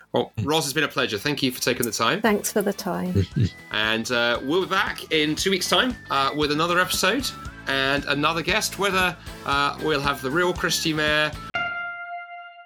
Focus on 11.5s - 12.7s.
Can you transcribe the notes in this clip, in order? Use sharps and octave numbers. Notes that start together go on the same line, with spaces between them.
F5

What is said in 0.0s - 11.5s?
Well, Ros, it's been a pleasure. Thank you for taking the time. Thanks for the time. and uh, we'll be back in two weeks' time uh, with another episode and another guest. Whether uh, we'll have the real Christy Mayer